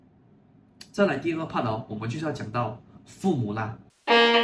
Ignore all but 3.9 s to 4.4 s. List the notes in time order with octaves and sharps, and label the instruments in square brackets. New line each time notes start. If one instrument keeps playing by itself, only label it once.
[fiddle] A#3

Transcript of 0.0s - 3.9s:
再来第二个 part 哦，我们就是要讲到父母啦。